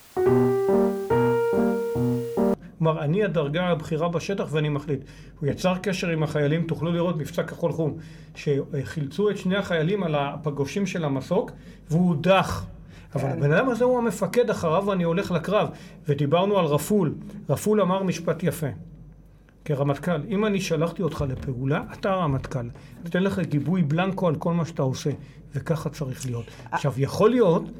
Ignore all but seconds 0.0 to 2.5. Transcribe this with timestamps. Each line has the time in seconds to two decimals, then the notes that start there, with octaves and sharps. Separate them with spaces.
0.17 F#4
0.26 B2 G4
0.68 G3 A#3
1.10 B2 A#4
1.53 G3 A#3
1.95 B2
2.37 G3 A#3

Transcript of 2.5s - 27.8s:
כלומר, אני הדרגה הבכירה בשטח ואני מחליט. הוא יצר קשר עם החיילים, תוכלו לראות מבצע כחול חום, שחילצו את שני החיילים על הפגושים של המסוק, והוא הודח. אבל כן. הבן אדם הזה הוא המפקד, אחריו אני הולך לקרב. ודיברנו על רפול. רפול אמר משפט יפה. כרמטכ"ל, אם אני שלחתי אותך לפעולה, אתה הרמטכ"ל. אתן לך גיבוי בלנקו על כל מה שאתה עושה, וככה צריך להיות. עכשיו, יכול להיות